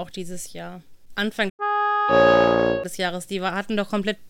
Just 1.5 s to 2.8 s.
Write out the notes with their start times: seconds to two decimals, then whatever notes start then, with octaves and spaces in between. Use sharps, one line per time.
1.61 G#4
2.10 A#1 C#5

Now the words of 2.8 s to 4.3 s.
des Jahres, die war, hatten doch komplett